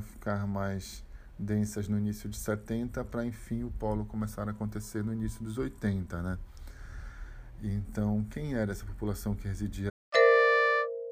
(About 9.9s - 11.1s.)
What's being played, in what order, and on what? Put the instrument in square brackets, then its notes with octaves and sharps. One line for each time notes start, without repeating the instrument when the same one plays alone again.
[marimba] A#4 C5 E5 [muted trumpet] D5